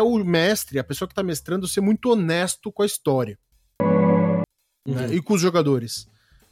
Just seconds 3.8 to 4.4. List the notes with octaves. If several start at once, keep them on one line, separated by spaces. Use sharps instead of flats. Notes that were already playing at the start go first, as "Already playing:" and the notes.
Already playing: G#2 F3 G#3 B3 D4 B4 C#5